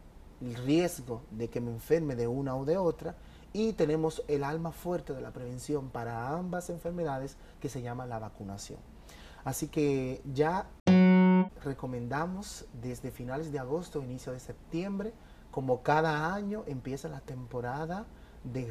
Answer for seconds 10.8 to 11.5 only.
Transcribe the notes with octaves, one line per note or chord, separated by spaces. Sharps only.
F#3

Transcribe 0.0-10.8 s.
el riesgo de que me enferme de una o de otra y tenemos el alma fuerte de la prevención para ambas enfermedades que se llama la vacunación. Así que ya